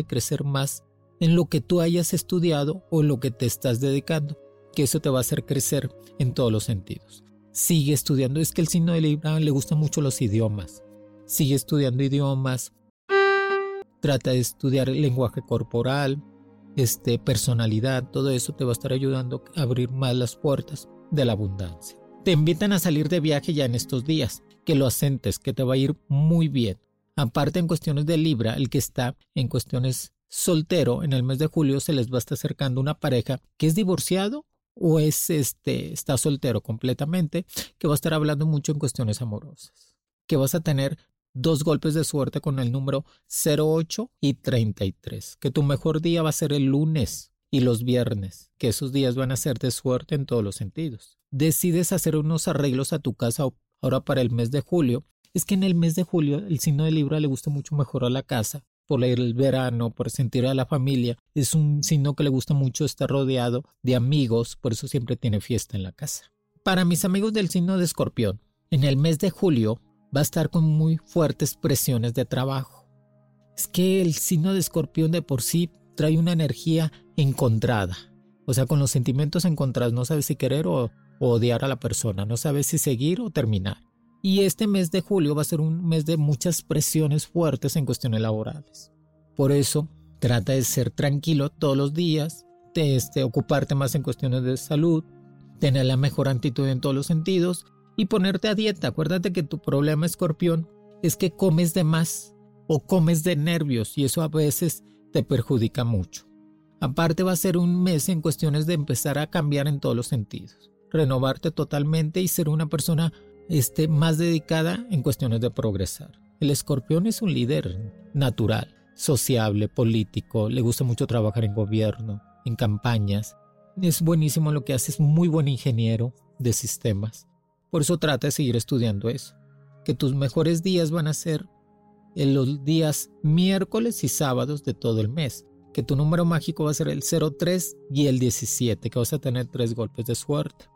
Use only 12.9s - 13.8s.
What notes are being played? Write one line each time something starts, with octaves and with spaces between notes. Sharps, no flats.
G4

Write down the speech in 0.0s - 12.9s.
de crecer más en lo que tú hayas estudiado o en lo que te estás dedicando, que eso te va a hacer crecer en todos los sentidos. Sigue estudiando, es que el signo de Libra le gustan mucho los idiomas. Sigue estudiando idiomas,